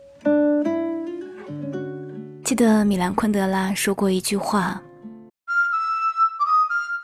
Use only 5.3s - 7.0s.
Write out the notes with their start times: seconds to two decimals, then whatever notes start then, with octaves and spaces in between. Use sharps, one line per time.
5.48 F6
5.72 E6
6.39 D6
6.45 D#6
6.70 F6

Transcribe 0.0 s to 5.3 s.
记得米兰昆德拉说过一句话